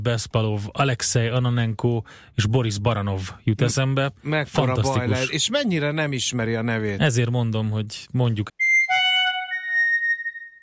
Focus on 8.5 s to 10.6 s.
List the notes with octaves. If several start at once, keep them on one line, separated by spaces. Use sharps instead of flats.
C7
F#5
A#6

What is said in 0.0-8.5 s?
Bespalov, Alexei Ananenko és Boris Baranov jut eszembe. Mekkora baj lehet, és mennyire nem ismeri a nevét. Ezért mondom, hogy mondjuk